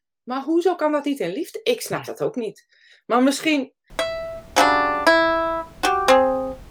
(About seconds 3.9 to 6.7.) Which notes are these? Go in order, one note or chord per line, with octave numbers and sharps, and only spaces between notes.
E5
C#3 F#3 G3 D4
E4
F#4 G4
C4 G#4